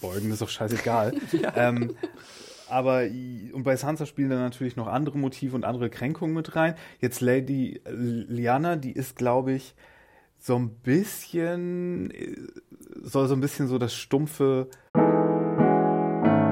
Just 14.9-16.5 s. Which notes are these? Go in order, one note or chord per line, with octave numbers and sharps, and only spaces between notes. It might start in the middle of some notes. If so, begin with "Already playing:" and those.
E3 G#3 B3 D#4 A4
E3 G#3 C#4 F#4
G#2 D#3 A3 C#4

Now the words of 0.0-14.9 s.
beugen, das ist doch scheißegal. ja. ähm, aber und bei Sansa spielen dann natürlich noch andere Motive und andere Kränkungen mit rein. Jetzt Lady Liana, die ist, glaube ich, so ein bisschen, äh, soll so ein bisschen so das stumpfe